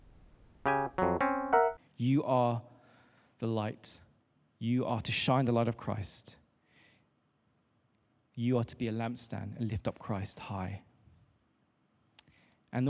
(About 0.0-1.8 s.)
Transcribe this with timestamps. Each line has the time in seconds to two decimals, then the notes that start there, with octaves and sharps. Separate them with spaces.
0.66 C#3 G4 G#5
0.98 F2 F#3
1.21 C4 C#4
1.53 A#4 E5 F#5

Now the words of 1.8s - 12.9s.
You are the light you are to shine the light of Christ. You are to be a lampstand and lift up Christ high. And